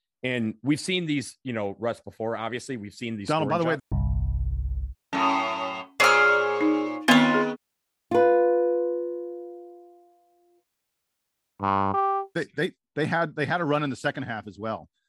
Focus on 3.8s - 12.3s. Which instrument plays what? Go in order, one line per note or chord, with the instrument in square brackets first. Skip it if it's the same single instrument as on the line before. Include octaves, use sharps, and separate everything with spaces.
[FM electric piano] G1 C2
[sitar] F#2 A2 [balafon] C#4
[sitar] A#2 C5 C#5 [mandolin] G#4 F6
[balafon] D#4
[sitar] D#3 B4 [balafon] B3 C4 F5 [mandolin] F4 C#5
[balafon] G#4
[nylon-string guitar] F4 B4
[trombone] G2
G4